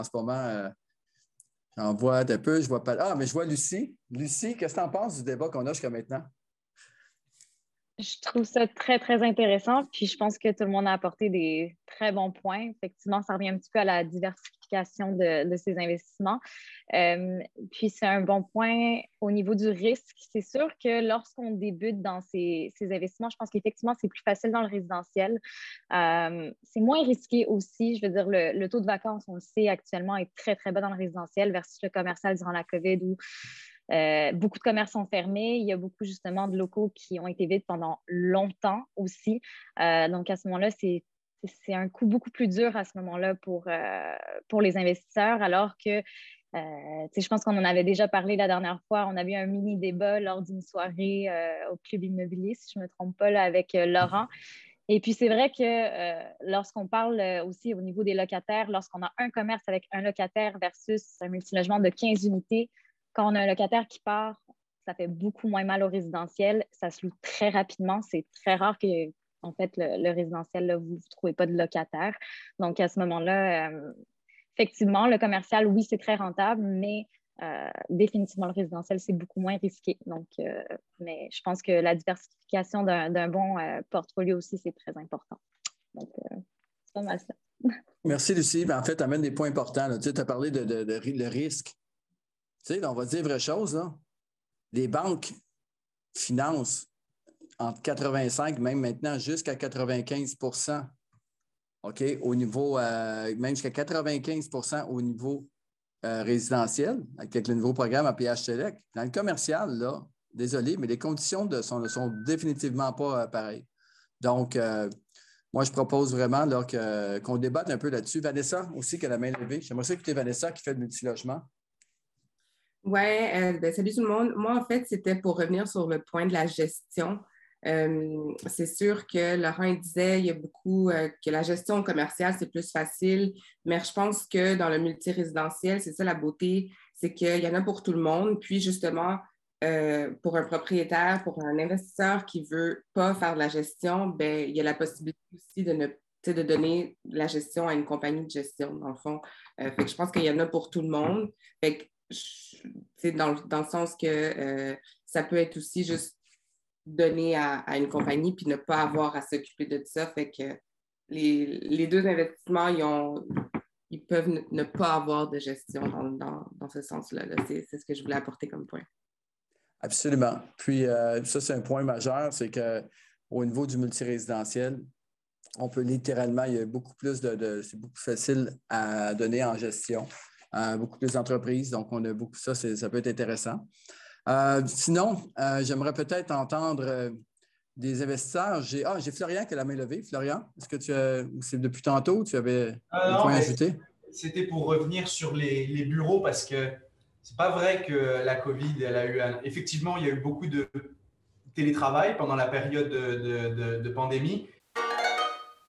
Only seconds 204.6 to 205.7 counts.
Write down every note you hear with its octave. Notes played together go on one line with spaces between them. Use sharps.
A#3 D#4 F#4 A#5
G#5
F5
F#5
D#5